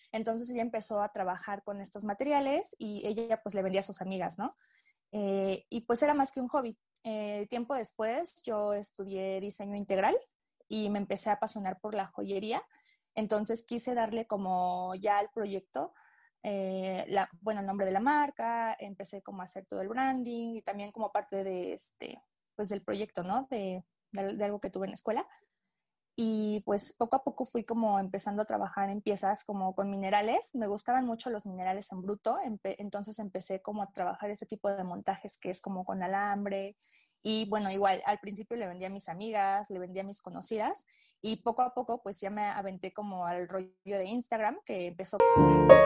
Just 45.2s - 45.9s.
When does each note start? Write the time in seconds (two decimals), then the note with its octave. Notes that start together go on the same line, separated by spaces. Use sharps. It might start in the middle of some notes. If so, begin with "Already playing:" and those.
Already playing: A#4 C5
45.36 D2 D3 F3
45.69 C#5 D#5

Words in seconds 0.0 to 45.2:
entonces ella empezó a trabajar con estos materiales y ella pues le vendía a sus amigas, ¿no? Eh, y pues era más que un hobby. Eh, tiempo después yo estudié diseño integral y me empecé a apasionar por la joyería entonces quise darle como ya al proyecto, eh, la, bueno, el nombre de la marca, empecé como a hacer todo el branding y también como parte de este, pues del proyecto, ¿no? De, de, algo que tuve en la escuela. Y pues poco a poco fui como empezando a trabajar en piezas como con minerales. Me gustaban mucho los minerales en bruto, entonces empecé como a trabajar este tipo de montajes que es como con alambre y bueno, igual al principio le vendía a mis amigas, le vendía a mis conocidas y poco a poco pues ya me aventé como al rollo de Instagram que empezó